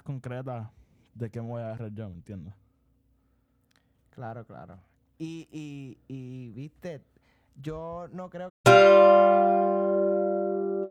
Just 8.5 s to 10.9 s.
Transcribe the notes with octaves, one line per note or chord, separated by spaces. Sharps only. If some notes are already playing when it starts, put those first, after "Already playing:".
G3 F4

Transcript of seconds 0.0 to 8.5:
concretas de qué me voy a agarrar yo, ¿me entiendes? Claro, claro. Y, y, y, viste, yo no creo